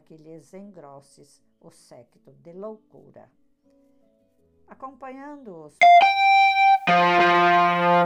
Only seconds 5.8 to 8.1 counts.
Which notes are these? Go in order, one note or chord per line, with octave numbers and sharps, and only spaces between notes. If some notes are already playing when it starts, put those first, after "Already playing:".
F5
G5
F3
F3